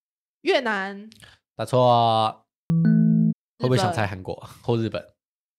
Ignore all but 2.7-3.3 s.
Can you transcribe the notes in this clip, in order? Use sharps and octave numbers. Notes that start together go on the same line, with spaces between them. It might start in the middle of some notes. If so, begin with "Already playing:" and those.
Already playing: E3
A3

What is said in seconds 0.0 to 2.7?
越南。答错。